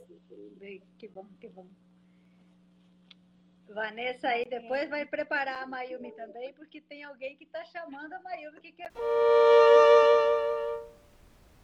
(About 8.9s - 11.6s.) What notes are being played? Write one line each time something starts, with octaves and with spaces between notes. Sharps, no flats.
A#4 D5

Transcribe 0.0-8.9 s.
Deus. Que bom, que bom. Vanessa aí depois vai preparar a Mayumi também, porque tem alguém que está chamando a Mayumi que quer